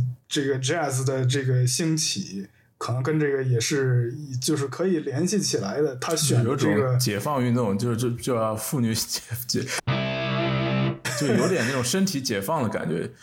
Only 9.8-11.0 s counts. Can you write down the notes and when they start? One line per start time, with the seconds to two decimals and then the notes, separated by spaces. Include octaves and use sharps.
9.88 C2 E4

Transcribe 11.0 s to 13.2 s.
就有点那种身体解放的感觉。